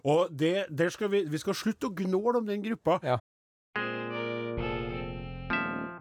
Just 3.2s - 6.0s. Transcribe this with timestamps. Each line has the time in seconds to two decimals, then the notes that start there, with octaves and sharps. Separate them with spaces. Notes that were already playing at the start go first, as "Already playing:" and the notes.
3.76 A#2 G#3 C4 G#4 C5
4.11 A#4 D5
4.57 F1 F3 G#4 A4
4.94 C4
5.50 D#1 F3 A3 B3 C#4 E5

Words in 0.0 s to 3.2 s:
Og det, der skal vi, vi skal slutte å gnåle om den gruppa. Ja.